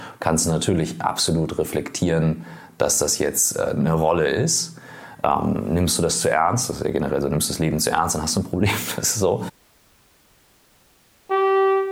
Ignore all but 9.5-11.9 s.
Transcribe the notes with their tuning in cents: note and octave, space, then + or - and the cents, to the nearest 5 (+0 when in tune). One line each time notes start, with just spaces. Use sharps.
G4 -20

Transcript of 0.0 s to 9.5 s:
Kannst natürlich absolut reflektieren, dass das jetzt äh, eine Rolle ist. Ähm, nimmst du das zu ernst, das ist ja generell so, nimmst du das Leben zu ernst, dann hast du ein Problem. Das ist so.